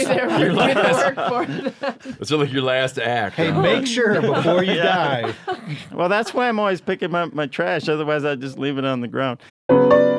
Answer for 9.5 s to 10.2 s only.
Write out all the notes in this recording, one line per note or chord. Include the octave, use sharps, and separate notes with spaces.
C#3 F#3 B3 B4
D5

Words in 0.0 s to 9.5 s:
Do their- your do the last. work for them. It's like your last act. Hey, huh? make sure before you Yeah. die. well, that's why I'm always picking up my trash. Otherwise, I'd just leave it on the ground.